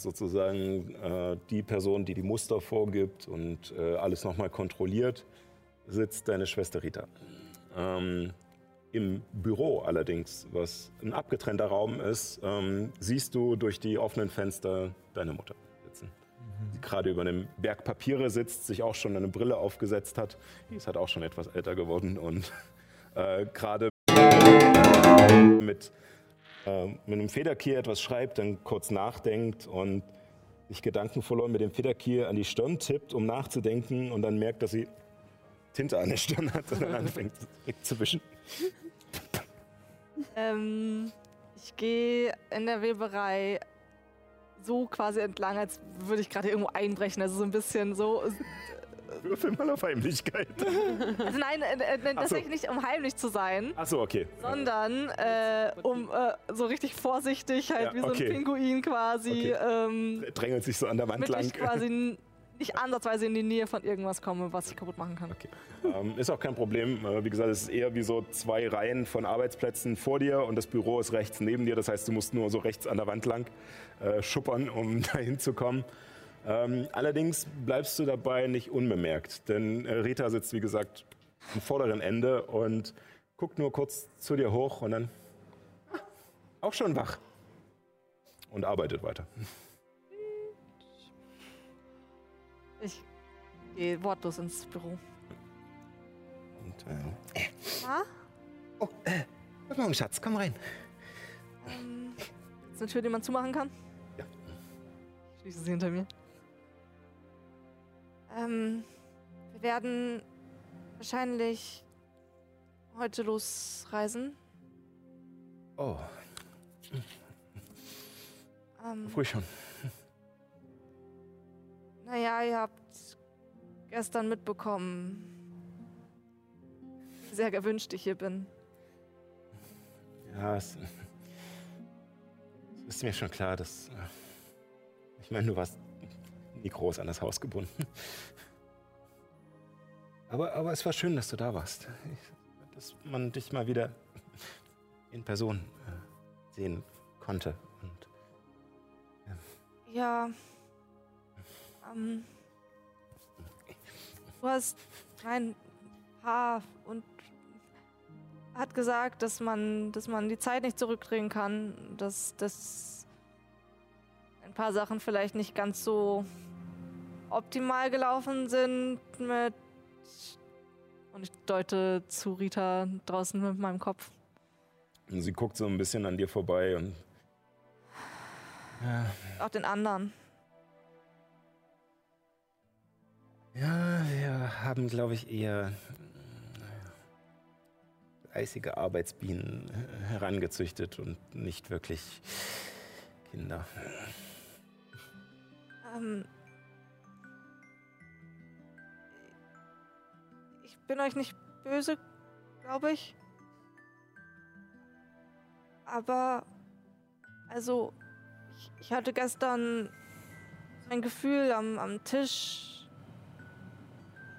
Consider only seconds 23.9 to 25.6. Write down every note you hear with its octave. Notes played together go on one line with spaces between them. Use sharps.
E3
D3
E3
C3
D3
C3
E2
F2
E2
F2
G#2
A2